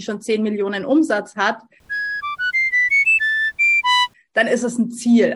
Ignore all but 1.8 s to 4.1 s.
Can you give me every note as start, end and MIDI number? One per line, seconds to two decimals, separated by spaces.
1.90 2.20 92
2.22 2.34 86
2.39 2.50 90
2.53 2.70 96
2.72 2.88 95
2.91 3.05 97
3.06 3.20 100
3.20 3.48 93
3.59 3.80 98
3.84 4.03 83